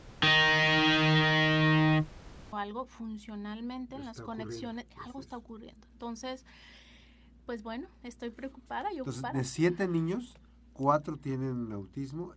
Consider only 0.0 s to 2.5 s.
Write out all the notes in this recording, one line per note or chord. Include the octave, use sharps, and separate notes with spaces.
D#3 D#4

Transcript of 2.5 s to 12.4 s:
o algo, funcionalmente en las conexiones algo está ocurriendo. Entonces, pues bueno, estoy preocupada y Entonces, De siete niños, cuatro tienen autismo